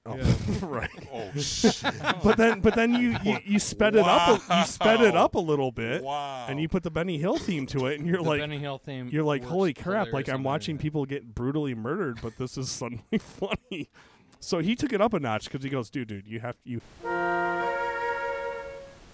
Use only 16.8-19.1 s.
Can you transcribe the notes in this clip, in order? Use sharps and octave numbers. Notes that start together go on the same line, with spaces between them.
F3 A#4
C#5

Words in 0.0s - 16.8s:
Oh, Yeah. right. Oh, shit. but then, but then you you, you sped it up. A, you sped it Wow. up a little bit. Wow. And you put the Benny Hill theme to it, and you're The like, Benny Hill theme You're like, works holy crap! Like I'm on watching people get brutally murdered, but this is suddenly funny. So he took it up a notch because he goes, dude, dude, you have you